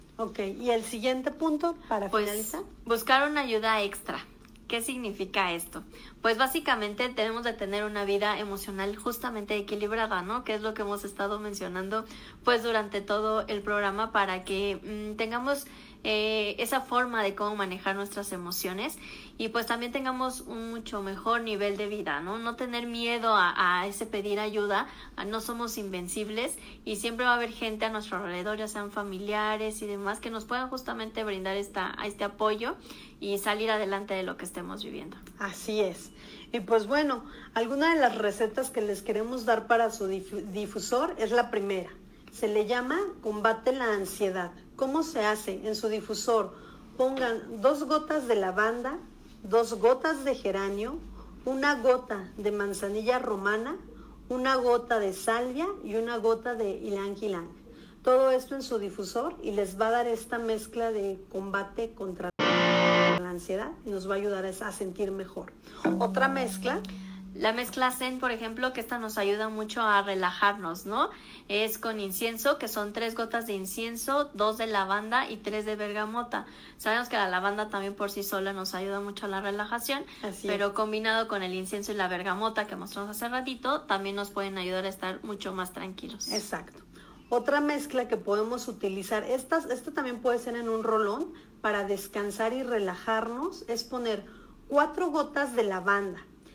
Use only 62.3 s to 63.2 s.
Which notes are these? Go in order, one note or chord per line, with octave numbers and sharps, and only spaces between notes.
F3 D4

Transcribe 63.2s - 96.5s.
la ansiedad y nos va a ayudar a sentir mejor. Otra mezcla la mezcla Zen, por ejemplo, que esta nos ayuda mucho a relajarnos, ¿no? Es con incienso, que son tres gotas de incienso, dos de lavanda y tres de bergamota. Sabemos que la lavanda también por sí sola nos ayuda mucho a la relajación, pero combinado con el incienso y la bergamota que mostramos hace ratito, también nos pueden ayudar a estar mucho más tranquilos. Exacto. Otra mezcla que podemos utilizar, esta, esta también puede ser en un rolón para descansar y relajarnos, es poner cuatro gotas de lavanda,